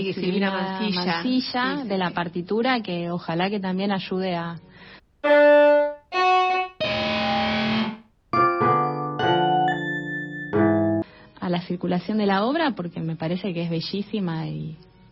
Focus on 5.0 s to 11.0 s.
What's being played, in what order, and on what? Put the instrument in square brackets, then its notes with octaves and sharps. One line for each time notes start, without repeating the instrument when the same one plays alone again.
[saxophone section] D4
[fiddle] F#4
[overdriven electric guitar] A3 D#5
[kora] C4 F4 [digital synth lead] D6
[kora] D3 B3 G#4
[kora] D3 F3 [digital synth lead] F#5
[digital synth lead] A6
[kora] G#2 E3